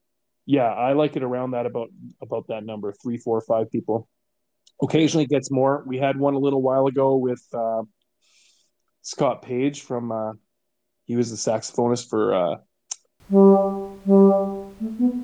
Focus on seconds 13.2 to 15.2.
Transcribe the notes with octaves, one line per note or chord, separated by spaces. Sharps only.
G3
G3
A3
B3